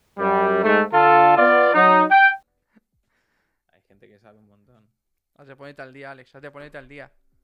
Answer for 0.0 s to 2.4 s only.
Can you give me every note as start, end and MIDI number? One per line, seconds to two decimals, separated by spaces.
0.19 0.63 42
0.19 0.63 55
0.63 0.82 44
0.63 0.82 57
0.93 1.35 50
0.93 1.35 65
0.93 1.35 69
1.36 1.73 59
1.36 1.73 65
1.36 1.73 74
1.74 2.04 54
1.74 2.04 63
2.11 2.29 79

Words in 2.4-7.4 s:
hay gente que sabe un montón. Has de ponerte al día, Alex. Has de ponerte al día.